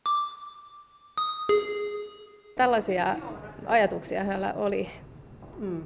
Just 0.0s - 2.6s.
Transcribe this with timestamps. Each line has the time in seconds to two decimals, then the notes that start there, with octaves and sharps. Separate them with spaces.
0.06 D6
1.18 D#6
1.49 G#4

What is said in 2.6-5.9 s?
tällaisia ajatuksia hänellä oli, mm.